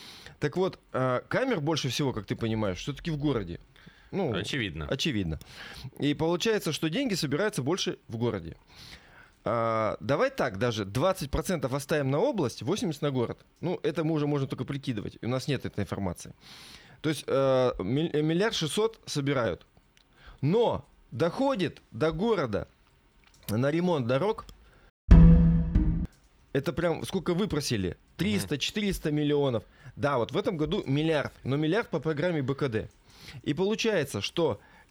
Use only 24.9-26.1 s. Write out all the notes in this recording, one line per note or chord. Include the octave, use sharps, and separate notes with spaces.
E3
D#3